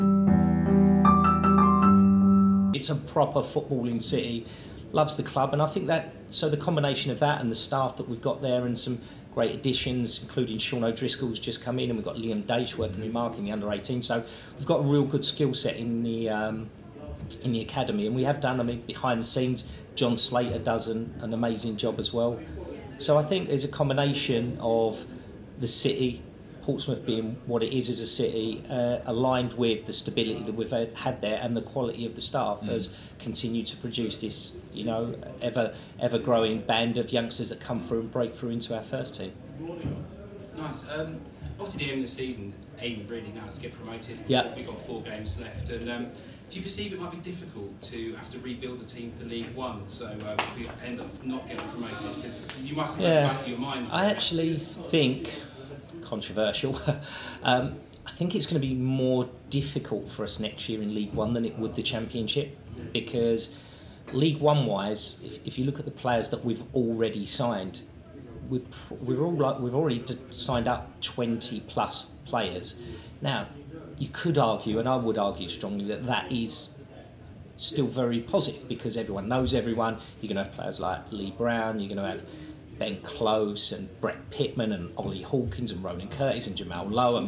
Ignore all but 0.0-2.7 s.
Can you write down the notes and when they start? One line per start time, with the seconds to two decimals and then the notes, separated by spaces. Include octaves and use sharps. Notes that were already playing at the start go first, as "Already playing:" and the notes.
Already playing: G2 E3 G3 E6
0.27 E2
0.66 G3
1.05 E2 D6
1.24 E6
1.44 G3 E6
1.58 D6
1.63 C6
1.82 G2 E6
2.21 G3